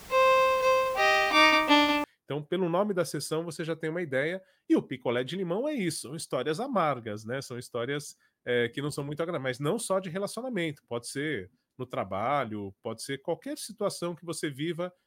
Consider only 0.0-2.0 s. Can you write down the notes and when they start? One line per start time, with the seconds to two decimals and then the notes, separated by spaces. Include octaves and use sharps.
0.11 C5
0.62 C5
0.96 G4 D#5
1.32 D#4 D6
1.68 D4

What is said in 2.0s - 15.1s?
Então, pelo nome da sessão, você já tem uma ideia. E o picolé de limão é isso, são histórias amargas, né? São histórias é, que não são muito agradáveis, mas não só de relacionamento, pode ser no trabalho, pode ser qualquer situação que você viva